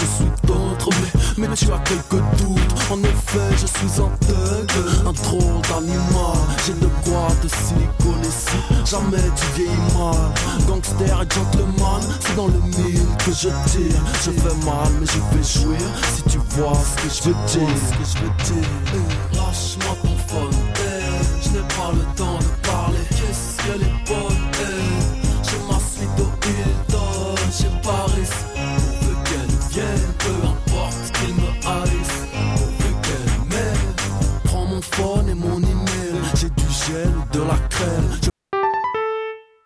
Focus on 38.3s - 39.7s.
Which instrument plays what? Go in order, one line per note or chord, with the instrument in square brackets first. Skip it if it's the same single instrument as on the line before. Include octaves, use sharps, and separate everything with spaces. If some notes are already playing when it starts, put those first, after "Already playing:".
[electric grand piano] G4
A5
A5
B5
A4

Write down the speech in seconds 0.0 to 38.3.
suis d'autres, mais, mais tu as quelques doutes. En effet, je suis un thug, un drôle d'animal. J'ai de quoi te siliconer si jamais tu vieillis mal. Gangster et gentleman, c'est dans le mille que je tire. Je fais mal, mais je vais jouir si tu vois ce que je veux dire. Ce que je veux dire. Lâche-moi ton phone, eh, je n'ai pas le temps de parler. Qu'est-ce qu'elle est bonne, Je